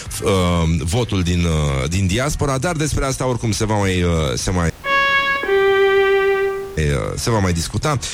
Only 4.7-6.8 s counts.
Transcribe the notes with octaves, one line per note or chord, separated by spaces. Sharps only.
C#5
G4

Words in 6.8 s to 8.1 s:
uh, se va mai discuta.